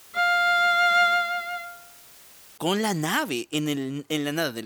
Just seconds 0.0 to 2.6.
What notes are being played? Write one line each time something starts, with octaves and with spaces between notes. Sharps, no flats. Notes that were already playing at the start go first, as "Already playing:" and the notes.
F5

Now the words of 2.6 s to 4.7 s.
con la nave en, el- en la nada del